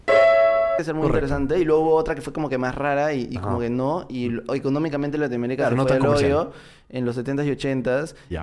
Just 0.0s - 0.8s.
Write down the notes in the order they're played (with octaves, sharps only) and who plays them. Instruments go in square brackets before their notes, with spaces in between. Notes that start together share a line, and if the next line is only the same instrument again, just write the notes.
[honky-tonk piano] C#5 E5